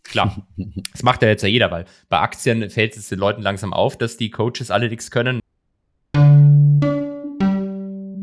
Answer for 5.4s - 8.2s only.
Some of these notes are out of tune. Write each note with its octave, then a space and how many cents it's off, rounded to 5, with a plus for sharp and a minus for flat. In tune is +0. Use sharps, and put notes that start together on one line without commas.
D3 -20
D4 -40
G3 -20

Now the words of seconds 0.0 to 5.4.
Klar. Das macht ja jetzt ja jeder, weil bei Aktien fällt es den Leuten langsam auf, dass die Coaches alle nichts können.